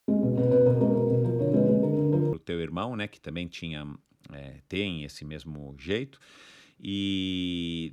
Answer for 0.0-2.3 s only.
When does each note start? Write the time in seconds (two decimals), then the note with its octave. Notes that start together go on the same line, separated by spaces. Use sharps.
0.08 G#3
0.23 B2
0.37 B2 B4
0.51 B2 B4
0.66 B2 A#4
0.81 G#3 A#4
0.95 B2
1.10 B2
1.24 F3 A#4
1.39 D3 C#5
1.53 G#3 B4
1.69 G#3
1.83 D3 A#4
1.97 D3
2.12 F3 A#4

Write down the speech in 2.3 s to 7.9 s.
o teu irmão, né? Que também tinha é, tem esse mesmo jeito e